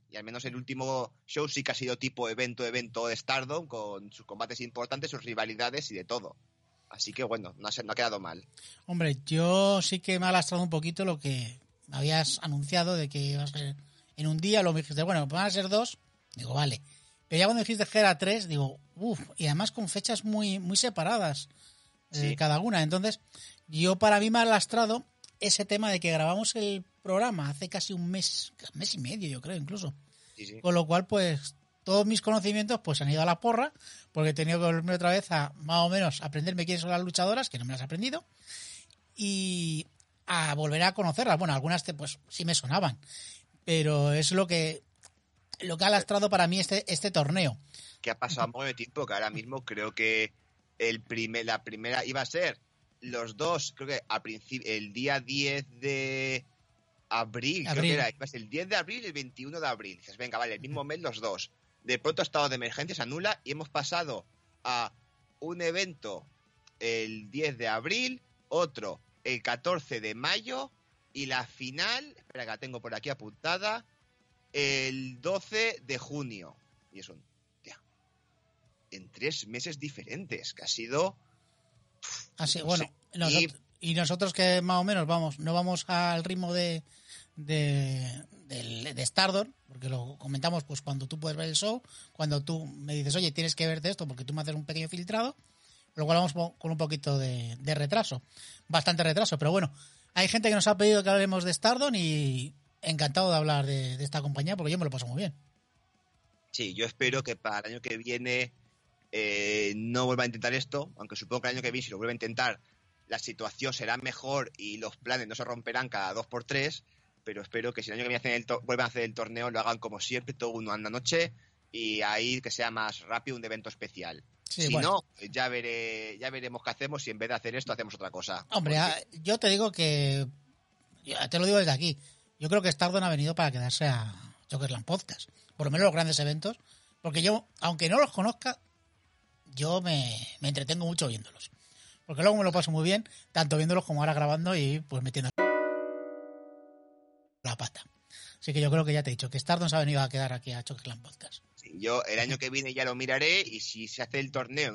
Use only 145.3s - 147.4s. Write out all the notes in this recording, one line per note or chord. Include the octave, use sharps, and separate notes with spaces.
D4 D#4 F#4 B4